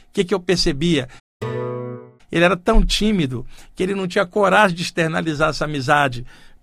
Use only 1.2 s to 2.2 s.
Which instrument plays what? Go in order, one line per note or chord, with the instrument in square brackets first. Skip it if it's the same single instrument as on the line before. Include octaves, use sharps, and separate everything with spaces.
[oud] B2 A3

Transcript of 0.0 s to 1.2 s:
O que, que eu percebia?